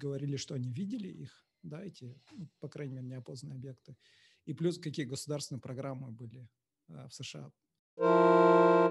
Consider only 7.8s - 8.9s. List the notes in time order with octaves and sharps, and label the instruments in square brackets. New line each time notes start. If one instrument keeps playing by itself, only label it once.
[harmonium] F3 E4 A#4 C5